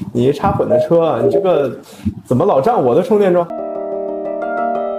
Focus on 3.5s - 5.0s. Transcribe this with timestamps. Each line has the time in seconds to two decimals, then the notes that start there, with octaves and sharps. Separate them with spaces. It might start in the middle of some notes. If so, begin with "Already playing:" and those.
Already playing: A#3 D#4 E5
3.58 G3
3.75 G3
3.92 G3
4.08 D#4
4.25 G3 E5
4.41 A#3 F5
4.57 A#3 E5
4.75 G3 D#5